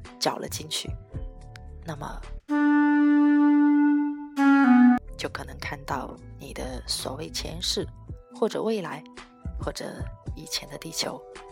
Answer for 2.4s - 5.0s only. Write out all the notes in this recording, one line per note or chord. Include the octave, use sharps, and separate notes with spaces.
D4
C#4
B3